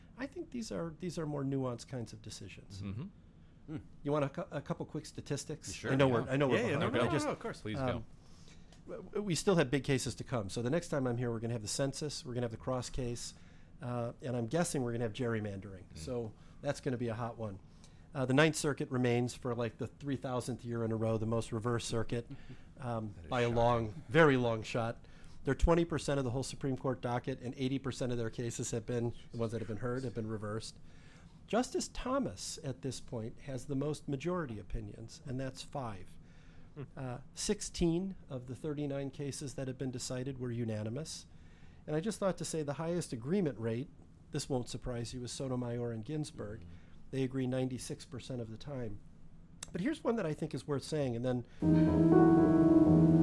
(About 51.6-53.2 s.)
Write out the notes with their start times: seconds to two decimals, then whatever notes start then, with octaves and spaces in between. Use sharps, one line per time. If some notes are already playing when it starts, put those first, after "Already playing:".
51.62 E2 D#4
51.87 E2 E4
52.12 F#3 F#4
52.37 D#3 E4
52.62 D#3
52.74 E4
52.86 E2